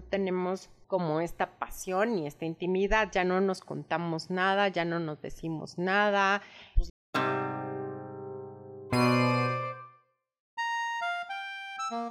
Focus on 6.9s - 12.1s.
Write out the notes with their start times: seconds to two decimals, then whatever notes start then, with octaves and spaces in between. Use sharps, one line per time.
7.14 G#2 C3 G3
8.92 B2 C5 D5 C7 D#7
10.58 A#5
11.01 F5
11.29 G5
11.79 E6
11.91 A#3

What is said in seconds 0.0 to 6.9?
tenemos como esta pasión y esta intimidad, ya no nos contamos nada, ya no nos decimos nada, pues